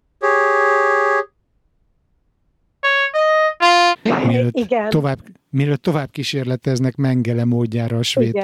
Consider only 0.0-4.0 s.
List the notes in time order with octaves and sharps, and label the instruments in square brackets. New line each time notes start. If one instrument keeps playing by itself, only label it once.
[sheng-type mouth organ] G4 G#4 C#5
[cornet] C#5
D#5
F4